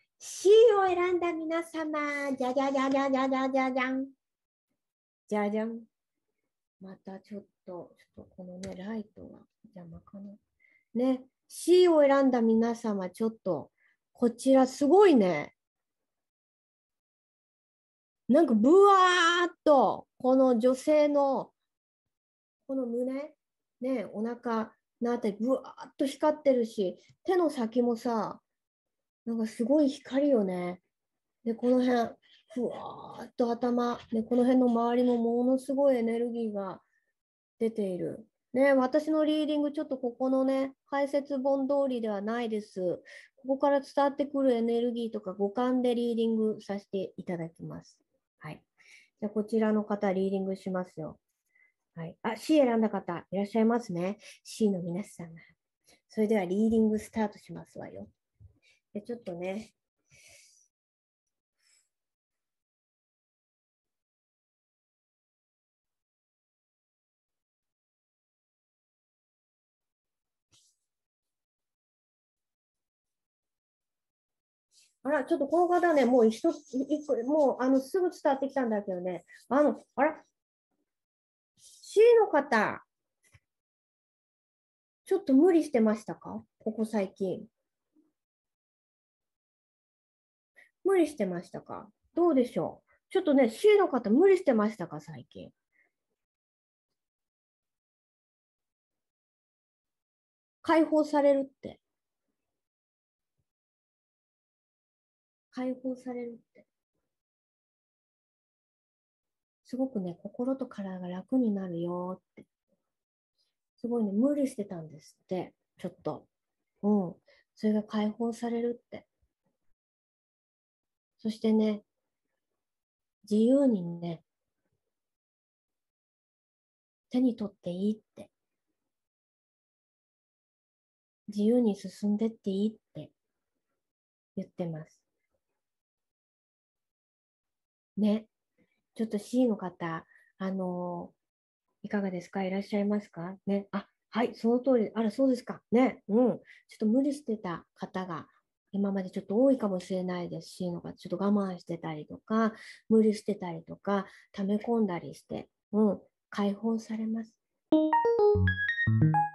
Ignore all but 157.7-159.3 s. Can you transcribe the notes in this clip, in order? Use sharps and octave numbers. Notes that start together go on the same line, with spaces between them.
D#4
A#5
A#4
G#4
F#2
G#6
A#6
A2
D#3
G#5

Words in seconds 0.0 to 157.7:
C を選んだ皆様、じゃじゃじゃじゃじゃじゃじゃじゃん。じゃじゃん。またちょっと、ちょっとこのね、ライトが邪魔かな。ね、C を選んだ皆様、ちょっと、こちらすごいね。なんかブワーっと、この女性の、この胸、ね、お腹のあたり、ブワーっと光ってるし、手の先もさ、なんかすごい光よね。で、この辺、ふわーっと頭、ね、この辺の周りもものすごいエネルギーが出ている。ね、私のリーディング、ちょっとここのね、解説本通りではないです。ここから伝わってくるエネルギーとか五感でリーディングさせていただきます。はい。じゃあ、こちらの方、リーディングしますよ。はい。あ、C 選んだ方、いらっしゃいますね。C の皆さん。それでは、リーディングスタートしますわよ。でちょっとね、あら、ちょっとこの方ね、もう一つ、一個、もう、あの、すぐ伝わってきたんだけどね。あの、あら、C の方、ちょっと無理してましたか？ここ最近。無理してましたか？どうでしょう？ちょっとね、C の方無理してましたか？最近。解放されるって。解放されるって。すごくね、心と体が楽になるよって。すごいね、無理してたんですって、ちょっと。うん。それが解放されるって。そしてね、自由にね、手に取っていいって。自由に進んでっていいって言ってます。ね。ちょっと C の方、あの、いかがですか？いらっしゃいますか？ね。あ、はい、その通り。あら、そうですか。ね。うん。ちょっと無理してた方が、今までちょっと多いかもしれないですし、のがちょっと我慢してたりとか、無理してたりとか、溜め込んだりして、うん、解放されます。